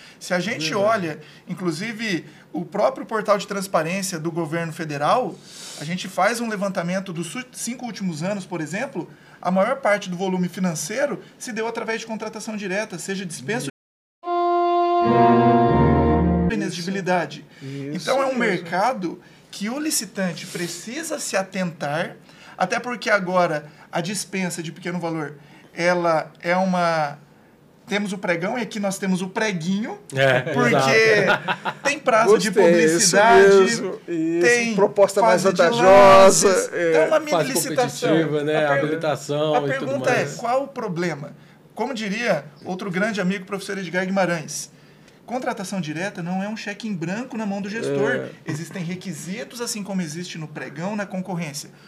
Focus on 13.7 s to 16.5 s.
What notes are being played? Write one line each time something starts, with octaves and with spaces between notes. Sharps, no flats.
F4
B2 A#3
D#2 C#3 A#4
F3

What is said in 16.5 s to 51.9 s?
ou inexigibilidade. Isso então é um mercado que o licitante precisa se atentar, até porque agora a dispensa de pequeno valor, ela é uma temos o pregão e aqui nós temos o preguinho, é, porque tem prazo Gostei, de publicidade, isso isso, tem proposta mais vantajosa, é, então uma mini licitação, né, a habilitação A pergunta é, qual o problema? Como diria outro grande amigo, professor Edgar Guimarães, contratação direta não é um cheque em branco na mão do gestor. É. Existem requisitos, assim como existe no pregão, na concorrência.